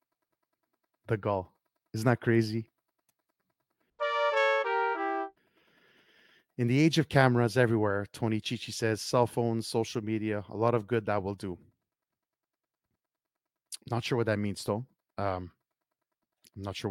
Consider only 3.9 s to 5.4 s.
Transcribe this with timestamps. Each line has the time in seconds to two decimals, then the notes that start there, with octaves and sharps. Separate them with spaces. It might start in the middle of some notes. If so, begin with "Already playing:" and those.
4.00 A#4 D5
4.32 A4 C#5
4.63 G4 A#4
4.95 E4 G4